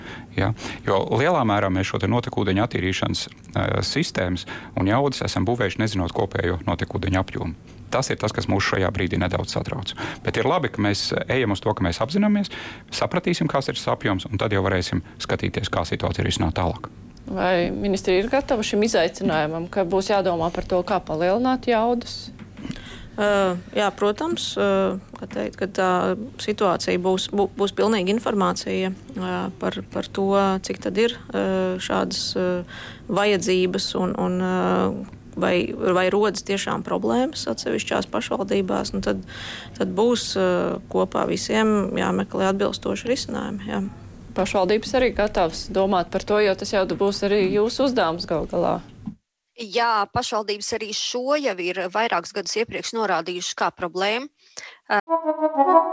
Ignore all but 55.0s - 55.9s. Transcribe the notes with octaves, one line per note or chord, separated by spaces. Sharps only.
E4
D#4
D#4
C#4
F#4
E4